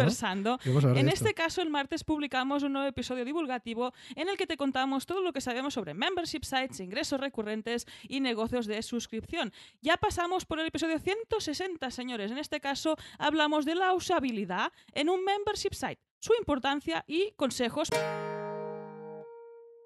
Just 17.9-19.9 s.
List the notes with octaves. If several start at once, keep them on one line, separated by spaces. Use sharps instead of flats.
D#3 G#3 A#4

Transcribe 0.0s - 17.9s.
dispersando. Vamos a hablar En de este esto. caso, el martes publicamos un nuevo episodio divulgativo en el que te contamos todo lo que sabemos sobre membership sites, ingresos recurrentes y negocios de suscripción. Ya pasamos por el episodio 160, señores. En este caso, hablamos de la usabilidad en un membership site su importancia y consejos